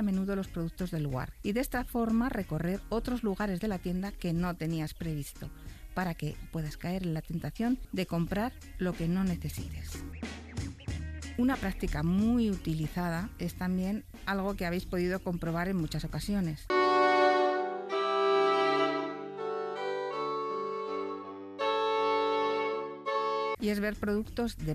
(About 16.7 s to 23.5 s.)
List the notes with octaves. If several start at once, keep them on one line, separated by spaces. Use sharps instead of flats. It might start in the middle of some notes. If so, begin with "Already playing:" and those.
Already playing: B2 D4 F#4
G3
E2
G3
G3 E4 G4
D2
D3
G3
D3 F#4 A4
D3 G4 B4
D2 A4 C#5
G3
G2
G2
G2 A4 C#5
G2
D2
D2
D2 A4 C#5